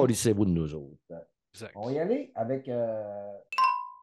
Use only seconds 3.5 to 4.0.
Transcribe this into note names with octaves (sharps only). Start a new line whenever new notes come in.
E7
C6
B5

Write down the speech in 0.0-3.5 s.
calissez-vous de nous autres. Exact. On va y aller avec euh,